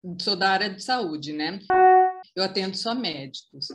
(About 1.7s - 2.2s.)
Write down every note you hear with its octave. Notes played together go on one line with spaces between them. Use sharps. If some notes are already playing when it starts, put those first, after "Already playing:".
Already playing: F#4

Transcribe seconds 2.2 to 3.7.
Eu atendo só médicos.